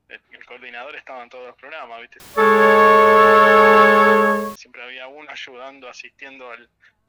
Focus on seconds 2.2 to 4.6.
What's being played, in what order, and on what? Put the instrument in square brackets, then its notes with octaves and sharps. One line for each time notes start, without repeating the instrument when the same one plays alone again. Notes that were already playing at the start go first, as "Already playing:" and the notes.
[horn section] G#3 A4 C#5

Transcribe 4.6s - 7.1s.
Siempre había uno ayudando, asistiendo al,